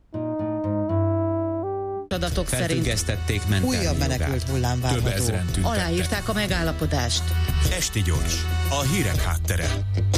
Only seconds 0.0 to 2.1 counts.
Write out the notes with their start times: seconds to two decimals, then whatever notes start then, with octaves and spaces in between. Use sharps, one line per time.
0.14 A#2 D#4
0.39 A2
0.64 G#2
0.89 G2 E4
1.64 G4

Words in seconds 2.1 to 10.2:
adatok szerint újabb menekült jogát. hullám Több várható. ezren tüntettek. Aláírták a megállapodást. Esti gyors, a hírek háttere.